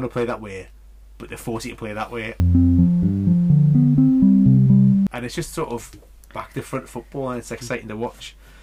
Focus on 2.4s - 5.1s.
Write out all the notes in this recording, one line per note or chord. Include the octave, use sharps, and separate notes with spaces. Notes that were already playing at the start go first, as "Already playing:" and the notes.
Already playing: F2
C4
F3
G2
F3
D3
B3
C4
G3
C3
G3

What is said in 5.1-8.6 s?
and it's just sort of back to front football, and it's exciting to watch.